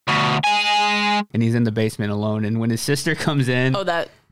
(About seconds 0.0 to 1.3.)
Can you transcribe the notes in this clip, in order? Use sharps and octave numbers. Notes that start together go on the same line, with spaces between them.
D2 B2
G#3 G#5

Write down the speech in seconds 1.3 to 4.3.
And he's in the basement alone. And when his sister comes in Oh, that